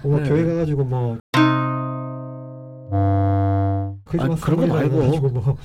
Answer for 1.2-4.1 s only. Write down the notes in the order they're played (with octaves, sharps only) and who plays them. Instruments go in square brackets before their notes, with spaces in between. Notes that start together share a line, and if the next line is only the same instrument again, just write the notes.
[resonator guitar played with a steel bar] C3 D#4
[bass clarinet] G2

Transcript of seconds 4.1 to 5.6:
크리스마스 아, 그런 거 말고. 뭐